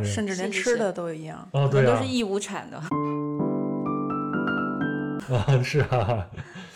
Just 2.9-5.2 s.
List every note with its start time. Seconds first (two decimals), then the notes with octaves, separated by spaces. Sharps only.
2.91 D3 C6
3.39 G3 B3 E4
3.86 D3 D6
4.10 E6
4.33 G3 B3 E4 F6
4.47 F6
4.57 E6
4.81 D3 G6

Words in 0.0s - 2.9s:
甚至连吃的都一样。哦，对啊都是，义乌产的。